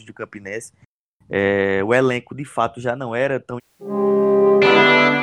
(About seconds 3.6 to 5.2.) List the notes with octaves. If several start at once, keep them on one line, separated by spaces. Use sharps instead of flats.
C#3 F3 G#3 G4
D3 B3 D4 E4